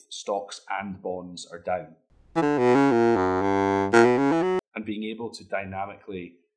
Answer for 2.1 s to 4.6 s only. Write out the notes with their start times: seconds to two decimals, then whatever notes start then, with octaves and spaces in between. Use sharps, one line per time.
2.36 E3
2.42 D3
2.58 B2
2.75 C#3
2.91 A#2
3.16 F#2
3.42 G2
3.93 A#2
4.05 B2
4.17 C#3
4.32 E3
4.42 F#3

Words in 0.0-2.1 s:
stocks and bonds are down.